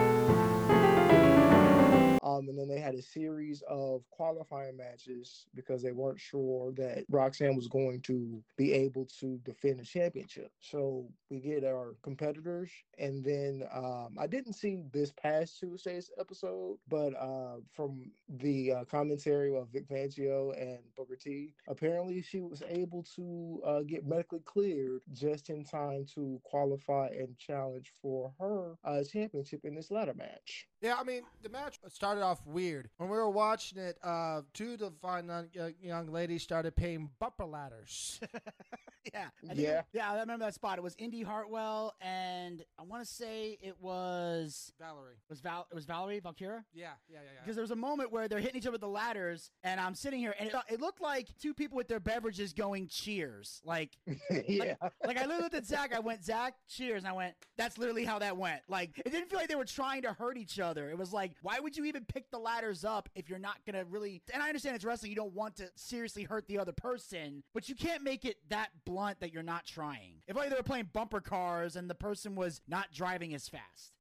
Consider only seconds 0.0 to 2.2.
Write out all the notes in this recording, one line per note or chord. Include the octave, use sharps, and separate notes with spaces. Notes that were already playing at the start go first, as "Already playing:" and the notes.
Already playing: B2 G#3 A4
A2 F3 A3
C3 F3 A3 G#4
G4
F4
F2 C#3 E3 G3 E4
C#4
D4
G2 D#3 F#3 A3 D4
C#4
C4
E3 G3 C4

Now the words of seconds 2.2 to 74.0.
Um, and then they had a series of qualifying matches because they weren't sure that Roxanne was going to be able to defend the championship. So we get our competitors, and then um, I didn't see this past Tuesday's episode, but uh, from the uh, commentary of Vic Fangio and Booker T, apparently she was able to uh, get medically cleared just in time to qualify and challenge for her uh, championship in this ladder match. Yeah, I mean, the match started off weird. When we were watching it, uh, two of the fine young, young- young ladies started paying bumper ladders. yeah. I Yeah. it- yeah, I remember that spot. It was Indy Hartwell, and I want to say it was Valerie. was Val. It was Valerie Valkyria. Yeah, yeah, yeah, yeah. Because there was a moment where they're hitting each other with the ladders, and I'm sitting here, and it, it looked like two people with their beverages going cheers. Like, yeah. like I literally looked at Zack. I went, Zack, cheers, and I went, that's literally how that went. Like, it didn't feel like they were trying to hurt each other. It was like, why would you even pick the ladders up if you're not gonna really? And I understand it's wrestling. You don't want to seriously hurt the other person, but you can't make it that blunt that you're not trying. If like they were playing bumper cars and the person was not driving as fast,